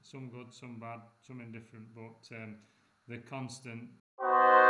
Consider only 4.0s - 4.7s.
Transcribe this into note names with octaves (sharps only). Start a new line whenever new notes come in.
B3 D#4 F#4 C5